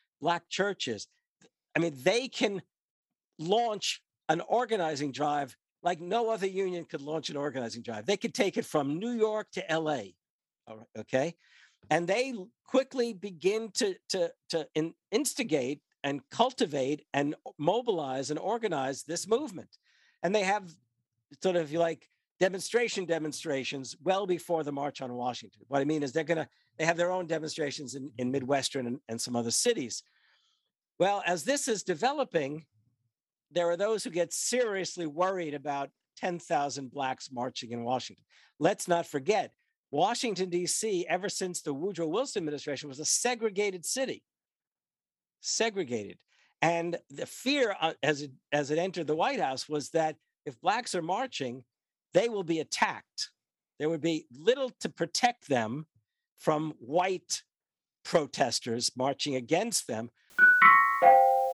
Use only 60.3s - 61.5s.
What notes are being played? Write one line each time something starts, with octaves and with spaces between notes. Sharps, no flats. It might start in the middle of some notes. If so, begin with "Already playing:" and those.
F#6
C6 C#6 E6 A#6 B6 C#7
C5 F5 G5